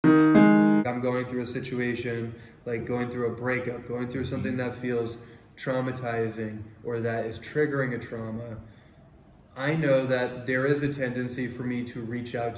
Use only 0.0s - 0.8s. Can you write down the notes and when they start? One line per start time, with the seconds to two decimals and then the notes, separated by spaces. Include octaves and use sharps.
0.04 D#3
0.35 G#3